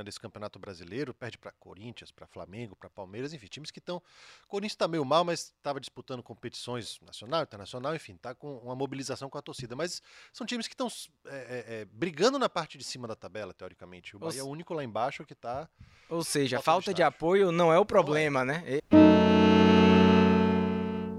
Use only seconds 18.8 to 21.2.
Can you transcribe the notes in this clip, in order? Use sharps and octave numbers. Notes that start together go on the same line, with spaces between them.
F#2 A3 D#4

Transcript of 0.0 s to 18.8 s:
né, desse campeonato brasileiro. Perde para Corinthians, para Flamengo, para Palmeiras, enfim, times que estão. O Corinthians está meio mal, mas estava disputando competições nacional, internacional, enfim, está com uma mobilização com a torcida. Mas são times que estão é, é, é, brigando na parte de cima da tabela, teoricamente. O Bahia é o único lá embaixo que está. Ou seja, Falta falta de apoio não é o problema, né?